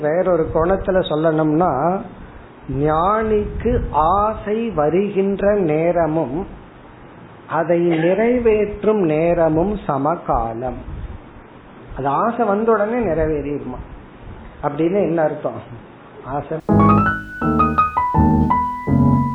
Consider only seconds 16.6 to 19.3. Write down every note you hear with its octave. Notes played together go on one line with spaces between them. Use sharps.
G#1 G#2 E3 G#3
C#6
D#6
E6
F#6
D#2 D#3 A3 E6
D#6
D#6
B5
E1 D#2 D#3 A5
B5
F#1 E2 C#3 G#3